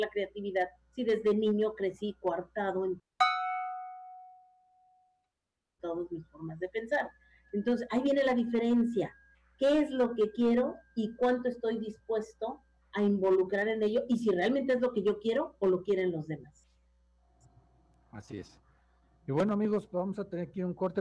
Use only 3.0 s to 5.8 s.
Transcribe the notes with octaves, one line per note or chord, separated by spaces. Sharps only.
F#5 D#6 E6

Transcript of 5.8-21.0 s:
todas mis formas de pensar? Entonces, ahí viene la diferencia. ¿Qué es lo que quiero y cuánto estoy dispuesto a involucrar en ello? Y si realmente es lo que yo quiero o lo quieren los demás. Así es. Y bueno, amigos, vamos a tener aquí un corte,